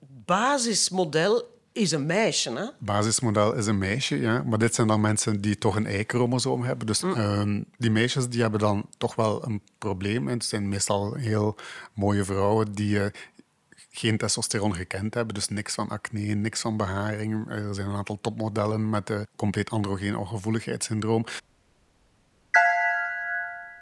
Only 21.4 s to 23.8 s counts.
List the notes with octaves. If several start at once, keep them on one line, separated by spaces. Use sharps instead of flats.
F5 A5 F6 F#6 G#6 B6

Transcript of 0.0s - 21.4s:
basismodel is een meisje, hè? Basismodel is een meisje, ja. Maar dit zijn dan mensen die toch een Y-chromosoom hebben. Dus mm. Ehm, die meisjes die hebben dan toch wel een probleem. En het zijn meestal heel mooie vrouwen die uh, geen testosteron gekend hebben. Dus niks van acne, niks van beharing. Er zijn een aantal topmodellen met een compleet androgeen ongevoeligheidssyndroom.